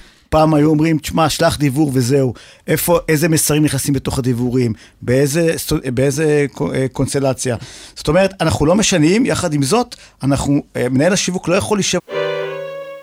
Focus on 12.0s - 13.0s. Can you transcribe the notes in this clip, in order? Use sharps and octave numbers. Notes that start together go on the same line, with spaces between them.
D#3 G4 B4 C5 D5
C#5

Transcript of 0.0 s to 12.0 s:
פעם היו אומרים, תשמע, שלח דיבור וזהו. איפה, איזה מסרים נכנסים בתוך הדיבורים, באיזה, באיזה אה, קונסטלציה. זאת אומרת, אנחנו לא משנים, יחד עם זאת, אנחנו, אה, מנהל השיווק לא יכול להישאר